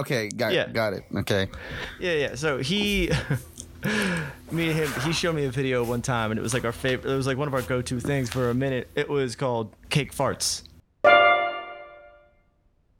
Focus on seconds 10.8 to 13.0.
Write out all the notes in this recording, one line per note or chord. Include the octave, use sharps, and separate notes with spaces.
D5 F5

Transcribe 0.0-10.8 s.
Okay, got Yeah. Got it. Okay. Yeah, yeah. So he, me and him, he showed me a video one time, and it was like our favorite. It was like one of our go-to things for a minute. It was called cake farts,